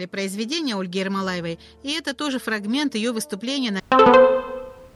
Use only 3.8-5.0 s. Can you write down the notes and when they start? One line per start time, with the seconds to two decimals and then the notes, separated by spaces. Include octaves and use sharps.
3.92 C4
3.99 A4
4.06 B3
4.14 C5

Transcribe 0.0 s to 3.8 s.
произведения Ольги Ермолаевой, и это тоже фрагмент ее выступления на